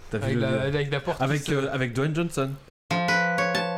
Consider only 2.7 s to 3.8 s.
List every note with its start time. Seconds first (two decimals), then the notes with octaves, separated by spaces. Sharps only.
2.91 F3
3.08 B4
3.38 C#5
3.55 A5